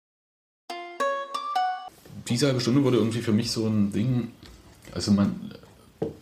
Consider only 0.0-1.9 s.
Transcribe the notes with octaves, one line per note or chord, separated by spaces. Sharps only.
F4
C#5
D6
F#5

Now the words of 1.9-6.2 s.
diese halbe Stunde wurde irgendwie für mich so ein Ding, also man,